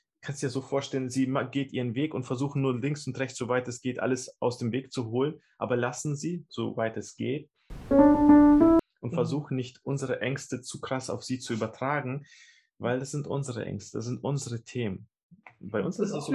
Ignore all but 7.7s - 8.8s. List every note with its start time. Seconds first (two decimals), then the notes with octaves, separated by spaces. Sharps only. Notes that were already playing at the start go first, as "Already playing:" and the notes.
7.91 C#4
7.99 D4
8.14 D4
8.29 D4
8.60 E4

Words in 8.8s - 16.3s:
und mhm. versuchen nicht unsere Ängste zu krass auf sie zu übertragen, weil das sind unsere Ängste, das sind unsere Themen. Bei uns ist es so.